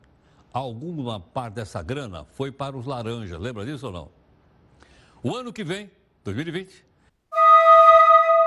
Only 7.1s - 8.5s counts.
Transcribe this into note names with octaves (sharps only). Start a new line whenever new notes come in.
E5 D#6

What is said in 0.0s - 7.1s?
Alguma parte dessa grana foi para os laranjas, lembra disso ou não? O ano que vem, 2020,